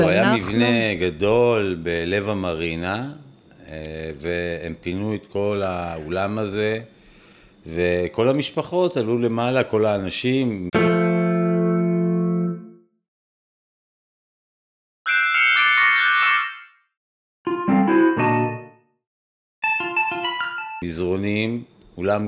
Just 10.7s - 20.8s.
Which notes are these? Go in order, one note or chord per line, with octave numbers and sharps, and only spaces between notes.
F3 A3
E6 F#6 G6 C7 D7 E7
F6 C7 C#7 E7 F7
D6 A6 C7 D7
C#6 D6 A6 A#6 C7
F#6 G6 A6
C#6 D6 E6 F6 C7 E7
F4
G3 C4 A4 A#4 F5
E4 F#4 G#4 C5
A#2 D3 A#3 F#4 D#5 A5
A5
F4
A5
F4
B5
F6
A5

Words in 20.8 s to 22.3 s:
מזרונים, אולם